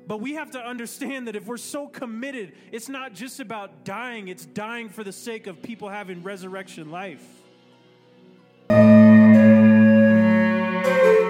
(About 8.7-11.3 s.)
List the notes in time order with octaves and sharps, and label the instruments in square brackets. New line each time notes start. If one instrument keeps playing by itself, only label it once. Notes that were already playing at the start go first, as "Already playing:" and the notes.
Already playing: [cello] A2 [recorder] D#5
[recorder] C#5
[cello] F#3
[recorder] C5
A4